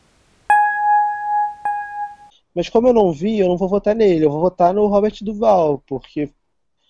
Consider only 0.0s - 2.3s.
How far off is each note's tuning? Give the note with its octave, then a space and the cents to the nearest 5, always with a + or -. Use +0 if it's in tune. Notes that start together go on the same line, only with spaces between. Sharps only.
G#5 +5
G#5 -10